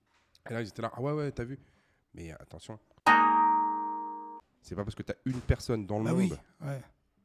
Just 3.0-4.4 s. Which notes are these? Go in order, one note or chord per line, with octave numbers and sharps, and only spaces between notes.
G#3 A#3 D#4 G#5 A#5